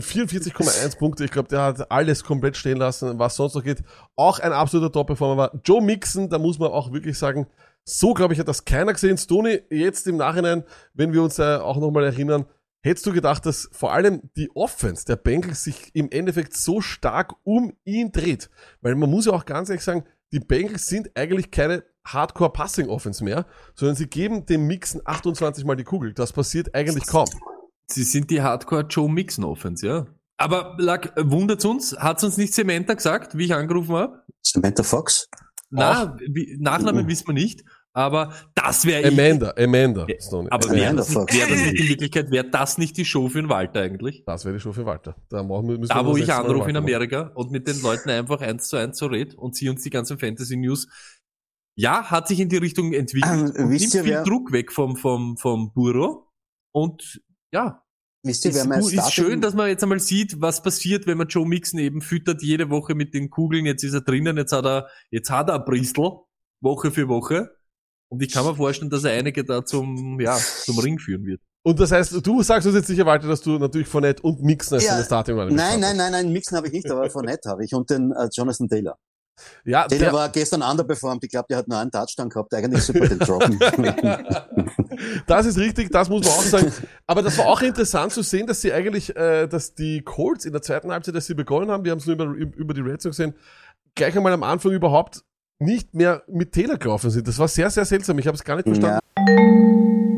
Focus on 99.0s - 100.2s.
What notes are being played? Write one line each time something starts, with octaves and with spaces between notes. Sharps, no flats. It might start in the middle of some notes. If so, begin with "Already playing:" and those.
G3
A#4
A3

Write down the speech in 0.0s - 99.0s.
44,1 Punkte. Ich glaube, der hat alles komplett stehen lassen, was sonst noch geht. Auch ein absoluter Top-Performer war. Joe Mixon, da muss man auch wirklich sagen, so glaube ich, hat das keiner gesehen. Stoney, jetzt im Nachhinein, wenn wir uns äh, auch nochmal erinnern, hättest du gedacht, dass vor allem die Offense der Bengals sich im Endeffekt so stark um ihn dreht? Weil man muss ja auch ganz ehrlich sagen, die Bengals sind eigentlich keine Hardcore-Passing-Offense mehr, sondern sie geben dem Mixen 28 Mal die Kugel. Das passiert eigentlich kaum. Sie sind die Hardcore Joe Mixon Offense, ja. Aber Lack, wundert's uns? Hat's uns nicht Samantha gesagt, wie ich angerufen habe? Samantha Fox. Na, wie, Nachnamen Mhm. wissen wir nicht. Aber das wäre ich. Amanda, Amanda. Stoney. Aber Amanda wäre das, wär das nicht in Wirklichkeit, wäre das nicht die Show für den Walter eigentlich? Das wäre die Show für Walter. Da machen wir- müssen Da, wo ich anrufe in Walter machen. Amerika und mit den Leuten einfach eins zu eins so red und sie uns die ganzen Fantasy News. Ja, hat sich in die Richtung entwickelt Ähm, nimmt ihr, viel wer- Druck weg vom, vom, vom Buro. Und ja, Wisst ihr, ist, wer mein ist Starting- schön, dass man jetzt einmal sieht, was passiert, wenn man Joe Mixon eben füttert jede Woche mit den Kugeln. Jetzt ist er drinnen, jetzt hat er, jetzt hat er Bristol, Woche für Woche. Und ich kann mir vorstellen, dass er einige da zum, ja, zum Ring führen wird. Und das heißt, du sagst uns jetzt sicher, Walter, dass du natürlich Fournette und Mixon als Ja, deine Starting Nein, hast. nein, nein, nein, Mixen habe ich nicht, aber Fournette habe ich und den äh, Jonathan Taylor. Ja, Taylor der, war gestern underperformed. Ich glaube, der hat nur einen Touchdown gehabt. Eigentlich super den Droppen. das ist richtig, das muss man auch sagen. Aber das war auch interessant zu sehen, dass sie eigentlich, äh, dass die Colts in der zweiten Halbzeit, dass sie begonnen haben, wir haben es nur über, über die Red Sox gesehen, gleich einmal am Anfang überhaupt nicht mehr mit Taylor gelaufen sind. Das war sehr, sehr seltsam. Ich habe es gar nicht verstanden, Ja.